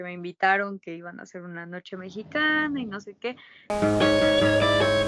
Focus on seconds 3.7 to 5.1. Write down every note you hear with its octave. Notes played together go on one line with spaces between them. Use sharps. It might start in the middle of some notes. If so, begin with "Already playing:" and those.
Already playing: G#3
G#2
G#2 C#5
G#2
G#2
E4 D5
C4 C#5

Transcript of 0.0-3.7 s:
me invitaron que iban a hacer una noche mexicana y no sé qué,